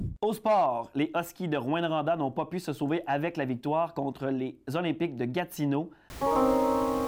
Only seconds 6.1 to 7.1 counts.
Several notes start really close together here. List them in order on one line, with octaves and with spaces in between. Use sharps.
C#4 A#4 D#4 C4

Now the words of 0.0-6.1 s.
Au sport, les Huskies de Rouen-Noranda n'ont pas pu se sauver avec la victoire contre les Olympiques de Gatineau